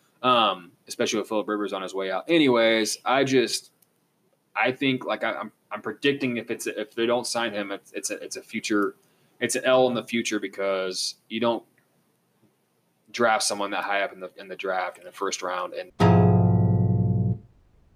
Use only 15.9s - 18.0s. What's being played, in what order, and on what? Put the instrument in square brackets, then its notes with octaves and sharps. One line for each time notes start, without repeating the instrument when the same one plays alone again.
[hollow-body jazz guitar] B1 G#2 F3 E4 G#4 A#5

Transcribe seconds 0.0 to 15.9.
um, especially with Philip Rivers on his way out. Anyways, I just I think like I, I'm I'm predicting if it's if they don't sign him, it's it's a, it's a future, it's an L in the future because you don't draft someone that high up in the in the draft in the first round and